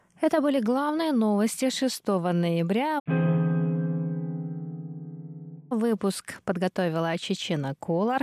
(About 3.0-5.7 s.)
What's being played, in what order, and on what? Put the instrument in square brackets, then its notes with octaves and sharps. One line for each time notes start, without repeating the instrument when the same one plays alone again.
[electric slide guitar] D3 E3 B3 C4 G#4 C5